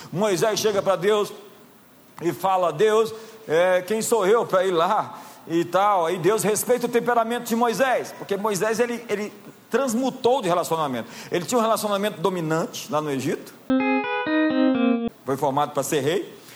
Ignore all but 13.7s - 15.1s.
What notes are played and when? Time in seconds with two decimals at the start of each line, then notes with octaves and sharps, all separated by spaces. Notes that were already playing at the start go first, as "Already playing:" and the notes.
Already playing: C4
13.80 G#4
14.04 B4
14.27 D#4
14.50 C4
14.75 A#3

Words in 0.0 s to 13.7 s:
Moisés chega para Deus e fala: Deus, é, quem sou eu para ir lá e tal? Aí Deus respeita o temperamento de Moisés, porque Moisés ele, ele transmutou de relacionamento. Ele tinha um relacionamento dominante lá no Egito,